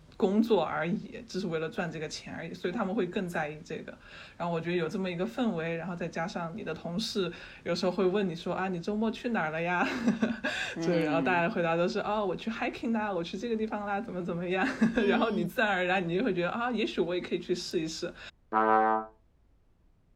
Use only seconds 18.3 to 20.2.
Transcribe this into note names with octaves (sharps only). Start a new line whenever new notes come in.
A2